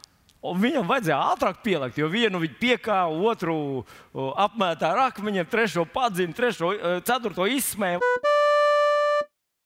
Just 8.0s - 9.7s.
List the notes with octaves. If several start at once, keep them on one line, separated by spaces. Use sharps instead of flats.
B4
D5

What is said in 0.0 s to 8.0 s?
Un viņam vajadzēja ātrāk pielikt, jo vienu viņa piekāpa, otru apmētā ar akmeņiem, trešo padzina, trešo, e, ceturto izsmēja.